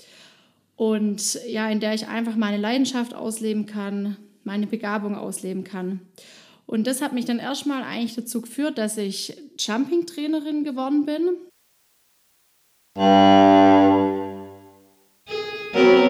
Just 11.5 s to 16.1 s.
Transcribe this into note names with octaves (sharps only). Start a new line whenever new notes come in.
G2
G#4
F#3 B3 C4 A#4